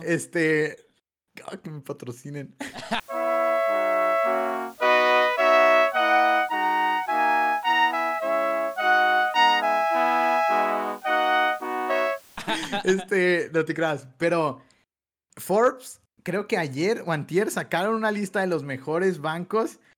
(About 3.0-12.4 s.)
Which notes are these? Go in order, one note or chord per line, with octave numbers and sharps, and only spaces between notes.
B3 E4 C#5 E5
G#3 D#4 F#4
A#3 C#4 F#4
B3 D#4 F#4 B4 D#5
B3 D#4 F#4 C#5 E5
A#3 E4 D#5 F#5
G#3 D#4 F#4 F#5 A#5
A#3 D#4 F#4 E5 G#5
B3 E4 F#5 A#5
E5 G#5
G#3 C#4 E4 C#5 E5
G#3 D#4 F#4 D#5 F#5
G#3 B3 D#4 F#5 A#5
E5 G#5
B3 E4
G#3 B3 D#4 F#4
A#3 D#4 F#4 D#5 F#5
B3 D#4 F#4
C#5 E5